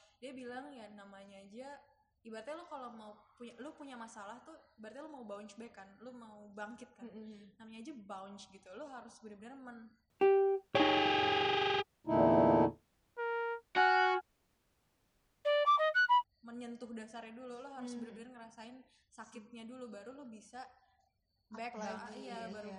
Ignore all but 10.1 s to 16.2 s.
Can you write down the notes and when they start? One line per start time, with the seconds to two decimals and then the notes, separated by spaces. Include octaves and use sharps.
10.21 G4
10.75 D#4 G4 G#4 C#5
12.07 E2 A#2 D3 A3 D#4 E4
13.18 A#4
13.76 F#4 F#5 G#5 F6 F#6
15.45 D5
15.66 D6
15.79 D#5
15.95 F#6
16.09 B5